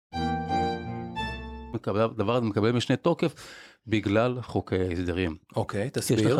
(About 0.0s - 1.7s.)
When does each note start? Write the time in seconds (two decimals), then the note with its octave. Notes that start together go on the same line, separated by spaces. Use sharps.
0.14 E2 E3 A#3 G5
0.48 F2 D3 F3 A#3 G5
0.82 A#1 A#2 F3
1.16 C2 A#2 A3 A5